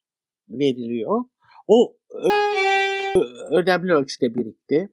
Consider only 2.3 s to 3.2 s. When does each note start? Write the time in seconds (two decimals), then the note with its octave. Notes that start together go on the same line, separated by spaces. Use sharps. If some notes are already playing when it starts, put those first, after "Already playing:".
Already playing: G#4
2.54 G4